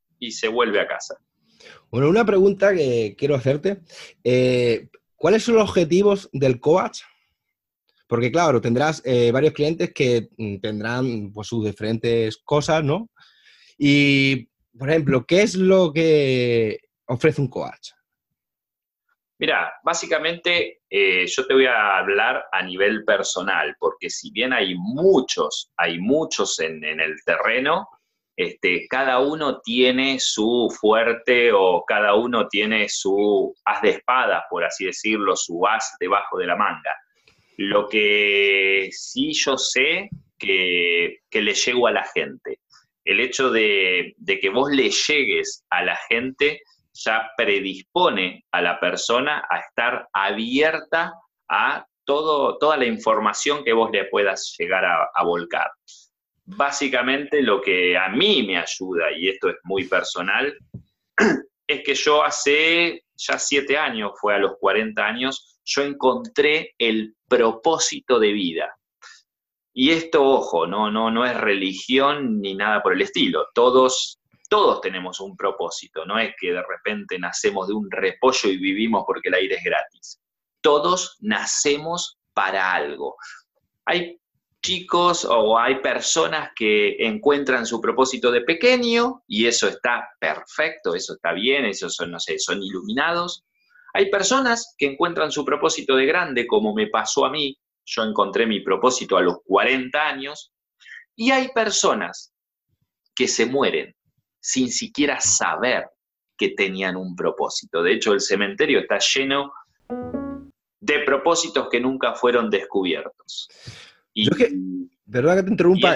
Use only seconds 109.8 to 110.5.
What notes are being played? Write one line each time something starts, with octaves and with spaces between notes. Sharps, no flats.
B3
E2
C#4